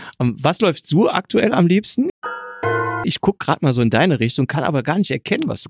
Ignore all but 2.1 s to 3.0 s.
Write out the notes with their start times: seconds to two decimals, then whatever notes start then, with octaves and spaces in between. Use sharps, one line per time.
2.23 B4 A#5 D#6 F#6 G#6
2.63 A2 F4 A#4 B4 F5 C6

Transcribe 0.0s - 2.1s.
Um, ähm, was läuft du aktuell am liebsten?